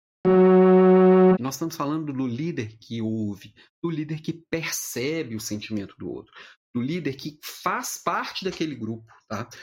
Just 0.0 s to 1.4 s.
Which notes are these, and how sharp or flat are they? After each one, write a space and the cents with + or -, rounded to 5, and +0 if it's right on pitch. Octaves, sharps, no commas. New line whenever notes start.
F#3 +5